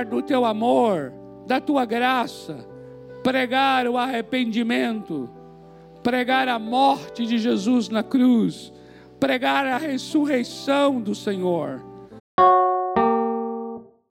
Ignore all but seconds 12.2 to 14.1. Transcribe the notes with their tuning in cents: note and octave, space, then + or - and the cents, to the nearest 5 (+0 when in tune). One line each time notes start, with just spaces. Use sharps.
F#4 -15 C#5 -15 F5 +10
A#3 -25 G4 +0 A#5 -45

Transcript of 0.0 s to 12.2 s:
do teu amor, da tua graça, pregar o arrependimento pregar a morte de Jesus na cruz, pregar a ressurreição do Senhor.